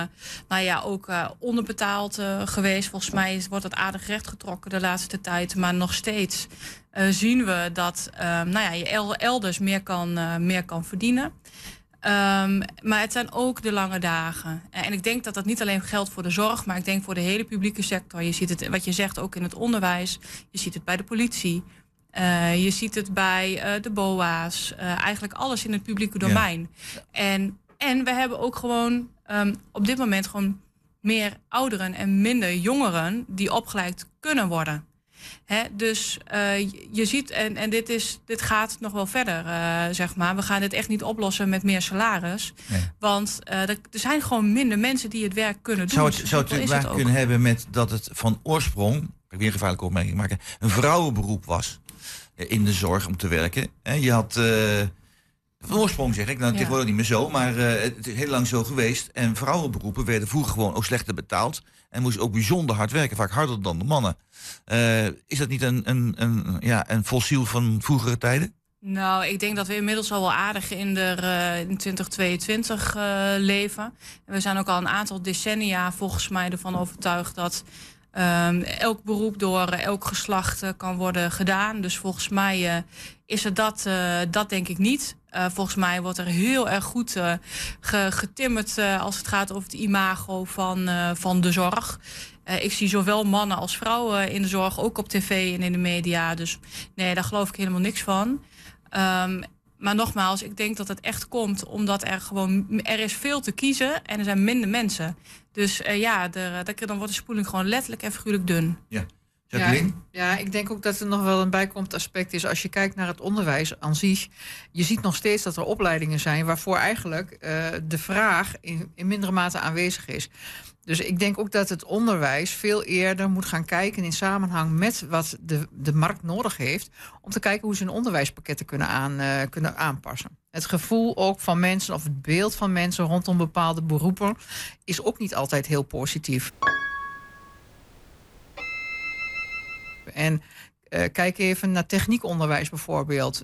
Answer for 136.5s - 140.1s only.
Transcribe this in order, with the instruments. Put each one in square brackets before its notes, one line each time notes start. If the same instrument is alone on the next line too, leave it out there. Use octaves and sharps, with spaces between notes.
[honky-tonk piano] C#6 G#6
[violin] E6 C7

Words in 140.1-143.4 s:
En eh, kijk even naar techniekonderwijs bijvoorbeeld.